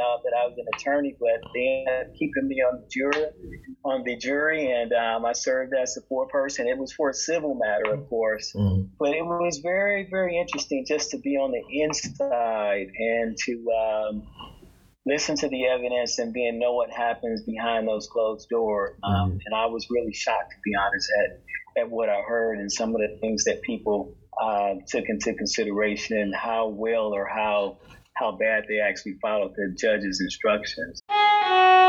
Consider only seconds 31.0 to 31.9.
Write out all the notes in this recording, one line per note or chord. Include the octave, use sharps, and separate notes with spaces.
G#4
F#4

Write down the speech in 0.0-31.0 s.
out that I was an attorney, but they ended up keeping me on the jury, on the jury, and um, I served as a foreperson. It was for a civil matter, of course, mm-hmm. but it was very, very interesting just to be on the inside and to. Um, listen to the evidence and then know what happens behind those closed doors. Um, mm-hmm. And I was really shocked, to be honest, at, at what I heard and some of the things that people uh, took into consideration how well or how how bad they actually followed the judge's instructions.